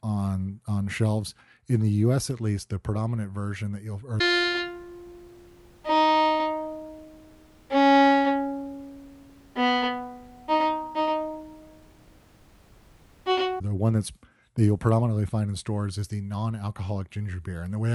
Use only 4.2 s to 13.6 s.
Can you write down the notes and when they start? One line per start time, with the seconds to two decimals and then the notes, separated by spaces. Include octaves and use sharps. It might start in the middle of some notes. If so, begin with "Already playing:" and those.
Already playing: F4
5.86 D#4
7.71 C#4
9.56 B3
10.49 D#4
10.95 D#4
13.26 F#4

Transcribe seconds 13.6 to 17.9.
the one that's that you'll predominantly find in stores is the non-alcoholic ginger beer. And the way